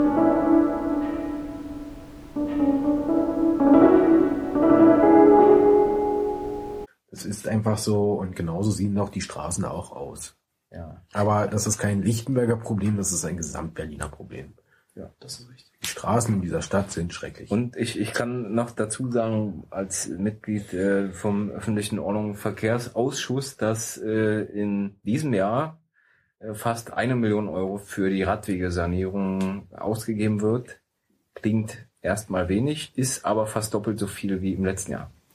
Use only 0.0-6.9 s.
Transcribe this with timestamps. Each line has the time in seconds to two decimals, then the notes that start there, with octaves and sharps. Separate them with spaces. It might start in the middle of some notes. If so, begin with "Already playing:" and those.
Already playing: C#4 D4
0.17 E4
2.36 D4
2.55 D4
2.60 C#4
2.84 D4
3.08 E4
3.60 C#4
3.67 D4
3.74 E4
3.82 F#4
4.55 D4
4.62 E4
4.70 D4
4.80 E4
5.03 G#4
5.27 G#4
5.39 F#4
5.50 G#4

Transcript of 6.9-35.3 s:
Das ist einfach so und genauso sehen auch die Straßen auch aus. ja, Aber das ist kein Lichtenberger Problem, das ist ein Gesamtberliner Problem. ja, das ist richtig. Die Straßen in dieser Stadt sind schrecklich. Und ich, ich kann noch dazu sagen, als Mitglied äh, vom öffentlichen Ordnung und Verkehrsausschuss, dass äh, in diesem Jahr äh, fast eine Million Euro für die Radwegesanierung ausgegeben wird. Klingt erstmal wenig, ist aber fast doppelt so viel wie im letzten Jahr.